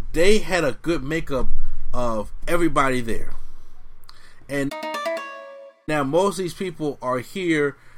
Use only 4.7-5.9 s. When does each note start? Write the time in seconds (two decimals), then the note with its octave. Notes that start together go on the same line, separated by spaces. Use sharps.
4.71 D#4
4.83 D#4
4.94 D5
5.05 E4
5.17 C#5